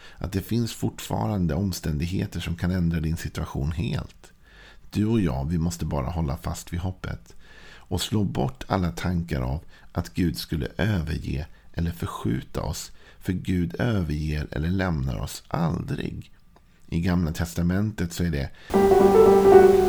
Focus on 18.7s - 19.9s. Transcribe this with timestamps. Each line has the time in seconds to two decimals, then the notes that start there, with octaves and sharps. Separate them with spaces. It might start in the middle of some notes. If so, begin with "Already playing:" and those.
18.74 G3 G4
18.91 F#4
19.00 G3 G4
19.15 A4
19.26 G3 G4
19.45 G4
19.52 G3 F#4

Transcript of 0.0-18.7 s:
att det finns fortfarande omständigheter som kan ändra din situation helt. Du och jag, vi måste bara hålla fast vid hoppet. Och slå bort alla tankar av att Gud skulle överge eller förskjuta oss. För Gud överger eller lämnar oss aldrig. I Gamla Testamentet så är det